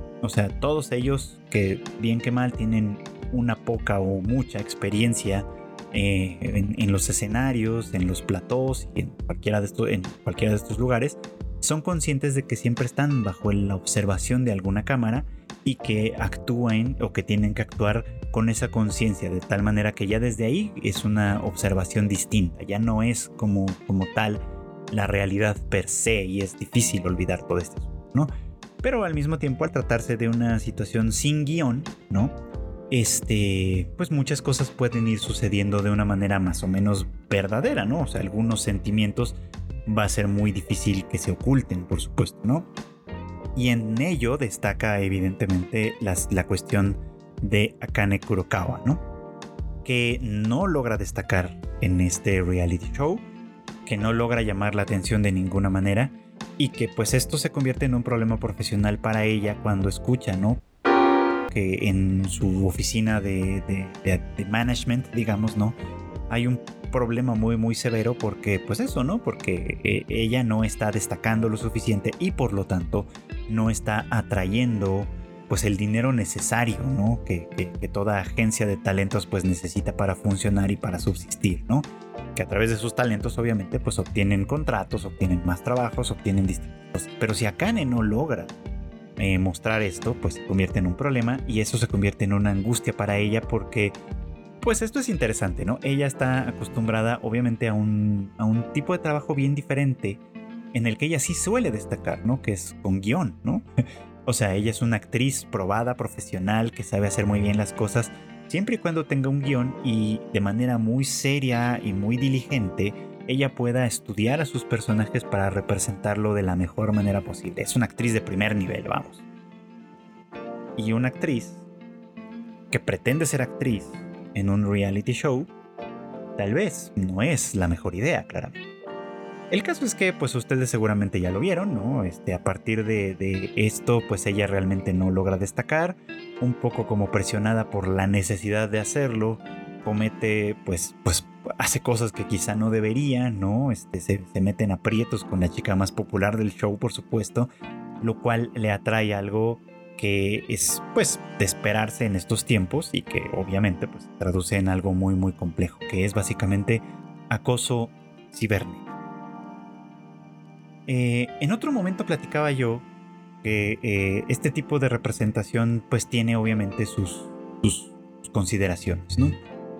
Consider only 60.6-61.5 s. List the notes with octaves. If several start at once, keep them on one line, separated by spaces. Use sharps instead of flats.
B3 C#4 F4 G4 A#4